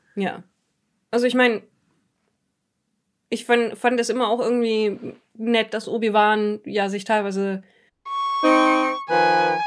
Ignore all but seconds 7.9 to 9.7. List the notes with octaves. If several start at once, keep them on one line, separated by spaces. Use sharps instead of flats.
C#6
C4 D#4
D#3 F3 B4 G#5